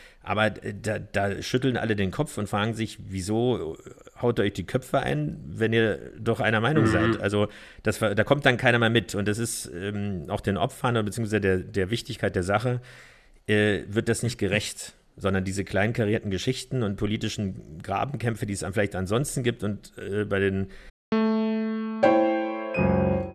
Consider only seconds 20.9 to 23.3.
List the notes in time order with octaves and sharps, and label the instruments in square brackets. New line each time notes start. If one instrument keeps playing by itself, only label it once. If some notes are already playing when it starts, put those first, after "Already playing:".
[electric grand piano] A3
[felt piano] E4 C5 C#5 [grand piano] G5
[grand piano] C#2 F#2 D#7